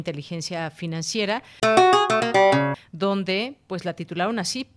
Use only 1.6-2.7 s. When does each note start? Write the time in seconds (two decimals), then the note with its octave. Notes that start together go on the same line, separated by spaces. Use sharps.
1.63 A3
1.77 F#4
1.93 G#4
2.10 A3
2.22 A#3
2.34 G3
2.52 C#3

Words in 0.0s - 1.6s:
Inteligencia Financiera,